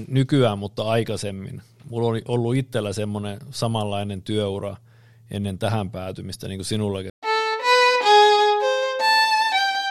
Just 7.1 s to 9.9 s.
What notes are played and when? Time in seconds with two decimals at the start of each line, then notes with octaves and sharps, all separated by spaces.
7.24 A4
7.62 B4
8.03 G#4
8.61 C5
9.01 A5
9.55 G5